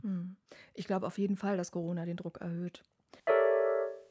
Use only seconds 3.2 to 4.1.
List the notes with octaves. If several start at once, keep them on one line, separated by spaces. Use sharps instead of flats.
G4 A4 A#4 C#5 D5 E5